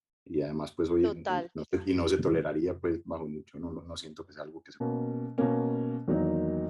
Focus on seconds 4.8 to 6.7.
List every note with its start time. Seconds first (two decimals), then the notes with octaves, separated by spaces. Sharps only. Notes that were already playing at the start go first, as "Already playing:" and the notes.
Already playing: B2 A#3 C#4
5.38 B2 A#3 C#4
6.08 E2 D#3 F#3 A#3 D#4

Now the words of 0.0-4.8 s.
y además pues hoy no, y no se toleraría pues bajo mucho, no, no siento que sea algo que se